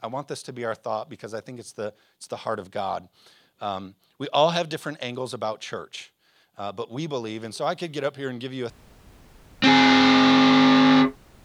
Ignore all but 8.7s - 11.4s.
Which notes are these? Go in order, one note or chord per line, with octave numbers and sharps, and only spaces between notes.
C4 G#4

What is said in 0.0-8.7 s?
I want this to be our thought because I think it's the, it's the heart of God. Um, we all have different angles about church, uh, but we believe, and so I could get up here and give you a